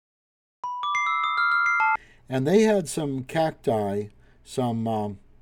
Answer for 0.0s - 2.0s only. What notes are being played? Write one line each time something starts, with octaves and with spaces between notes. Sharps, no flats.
B5
D6
C7
E6
D#6
F6
F6
C7
A5